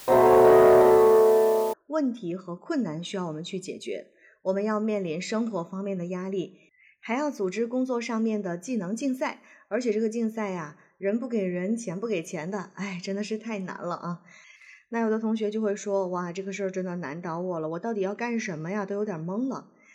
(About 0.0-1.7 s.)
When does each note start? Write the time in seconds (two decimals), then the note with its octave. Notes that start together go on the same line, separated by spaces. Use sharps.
0.08 B2 F#3 A3 C5
0.26 C#5
0.45 D#5
0.63 D5
0.81 A3